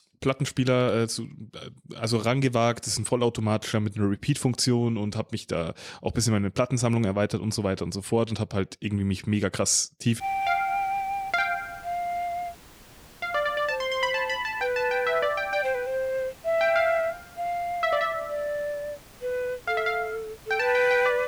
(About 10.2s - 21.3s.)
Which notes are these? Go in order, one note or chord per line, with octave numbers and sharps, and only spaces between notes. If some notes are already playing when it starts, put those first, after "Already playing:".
Already playing: G5
F5
F5
G5
F5
F5
D5
D5
D5
C5 A5
C6
C6
B5
A5
B5
A5
B4 G5
A5
G5
E5
D5
G5
D5 G5
C5
B4
C5
E5
G5
F5
F5
E5
D5
E5
D5
B4
A4 F5
E5
F5
A4 G5
B4 A5
G5
G5
D5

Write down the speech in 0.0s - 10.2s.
Plattenspieler äh, zu, äh, also rangewagt. Das ist ein vollautomatischer mit einer Repeat-Funktion und habe mich da auch bisschen meine Plattensammlung erweitert und so weiter und so fort und habe halt irgendwie mich mega krass tief